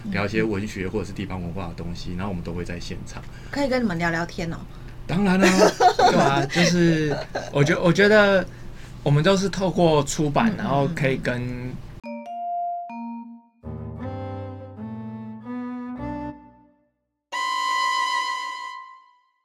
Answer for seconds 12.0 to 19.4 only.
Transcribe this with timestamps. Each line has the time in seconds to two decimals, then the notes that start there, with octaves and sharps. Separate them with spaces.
12.04 A#3 D5
12.26 F5
12.90 A#3
13.63 D#2 A2
13.96 G2 C4
14.76 A#2 A3
15.43 B3
15.96 B1 D4
17.33 B5 C6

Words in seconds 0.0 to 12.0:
聊一些文学或者是地方文化的东西，然后我们都会在现场。可以跟你们聊聊天哦。当然了，对啊，就是我觉我觉得我们都是透过出版，然后可以跟。